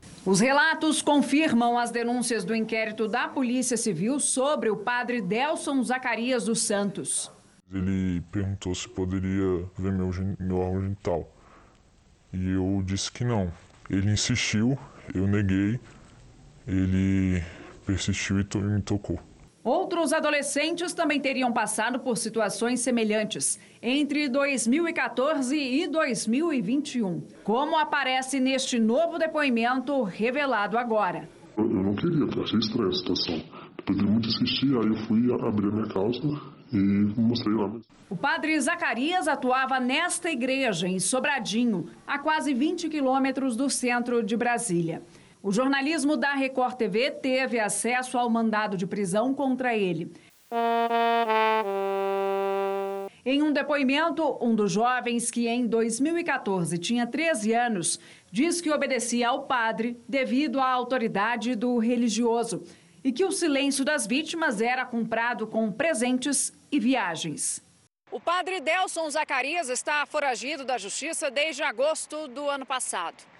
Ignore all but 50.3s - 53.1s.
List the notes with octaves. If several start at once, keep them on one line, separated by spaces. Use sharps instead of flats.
A#3
A#3
A3
G3